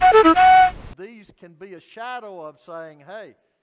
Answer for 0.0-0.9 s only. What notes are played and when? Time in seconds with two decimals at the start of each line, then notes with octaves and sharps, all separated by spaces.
0.02 F#5
0.13 A4
0.24 E4
0.35 F#5